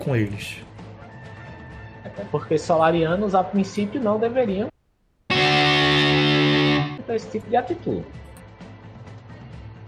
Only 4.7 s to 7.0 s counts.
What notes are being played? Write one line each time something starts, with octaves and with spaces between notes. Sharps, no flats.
D3 F#4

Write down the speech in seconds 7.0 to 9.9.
ter esse tipo de atitude.